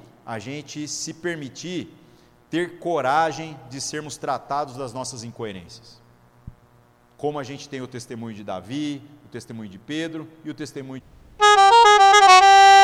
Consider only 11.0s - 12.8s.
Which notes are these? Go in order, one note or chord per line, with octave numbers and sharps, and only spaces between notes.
G#4
G4
A#4
G#4
G4
G#4
G4
F#4
G4